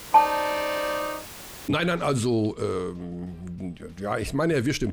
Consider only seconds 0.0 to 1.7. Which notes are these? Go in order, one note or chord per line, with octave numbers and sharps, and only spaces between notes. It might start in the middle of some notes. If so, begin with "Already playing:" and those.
D#4 C5 D5 A5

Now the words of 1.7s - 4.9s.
nein, nein, also, ähm, ja, ich meine, erwischt im